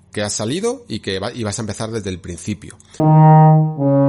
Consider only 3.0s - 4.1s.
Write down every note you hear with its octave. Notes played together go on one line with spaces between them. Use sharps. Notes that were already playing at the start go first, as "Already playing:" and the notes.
Already playing: D#3
C#3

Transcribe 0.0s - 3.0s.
que has salido y que vas a empezar desde el principio.